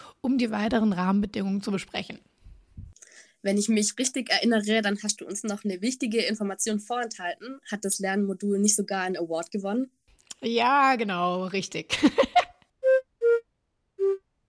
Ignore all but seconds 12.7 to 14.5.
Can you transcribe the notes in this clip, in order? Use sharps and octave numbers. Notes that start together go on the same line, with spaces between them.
C5
A#4
G4